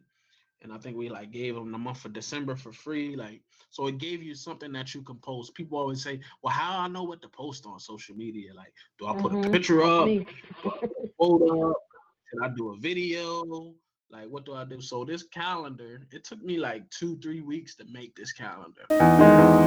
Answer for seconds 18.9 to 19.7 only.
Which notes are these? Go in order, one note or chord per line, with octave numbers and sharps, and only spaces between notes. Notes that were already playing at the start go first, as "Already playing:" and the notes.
Already playing: D#4 D#5
E2
D#3 G#3
E2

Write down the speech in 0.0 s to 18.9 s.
And I think we like gave them the month of December for free. Like, so it gave you something that you can post. People always say, Well, how I know what to post on social media? Like, do I put a Mhm. picture up? Me. photo? Should I do a video? Like, what do I do? So this calendar, it took me like two, three weeks to make this calendar.